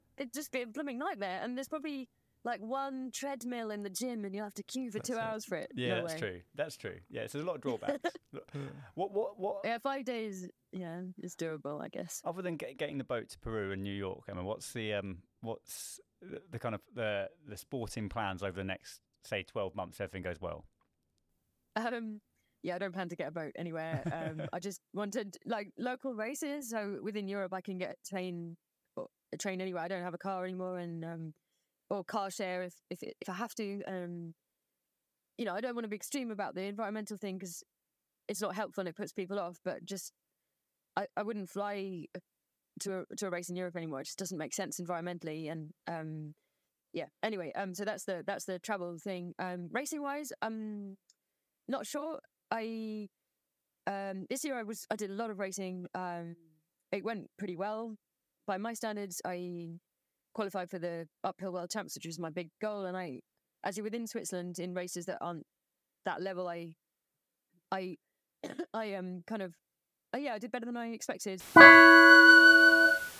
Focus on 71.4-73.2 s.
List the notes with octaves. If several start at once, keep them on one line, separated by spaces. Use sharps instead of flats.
E4 C#5 F#6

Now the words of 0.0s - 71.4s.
it'd just be a blooming nightmare. And there's probably like one treadmill in the gym, and you'll have to queue for two it. hours for it. Yeah, No that's way. true. That's true. Yeah, so there's a lot of drawbacks. what what what? Yeah, five days. Yeah, it's doable, I guess. Other than get, getting the boat to Peru and New York, Emma, what's the um what's the, the kind of the the sporting plans over the next say 12 months? if Everything goes well. Um, yeah, I don't plan to get a boat anywhere. Um, I just wanted like local races. So within Europe, I can get train or a train anywhere. I don't have a car anymore, and um, or car share if if if I have to. Um, you know, I don't want to be extreme about the environmental thing because it's not helpful and it puts people off. But just, I, I wouldn't fly to a, to a race in Europe anymore. It just doesn't make sense environmentally. And um, yeah. Anyway, um, so that's the that's the travel thing. Um, racing wise, um, not sure. I um this year I was I did a lot of racing. Um, it went pretty well. by my standards, I qualified for the uphill world champs, which was my big goal. And I, as you're within Switzerland in races that aren't that level, I, I, I am um, kind of, uh, yeah, I did better than I expected.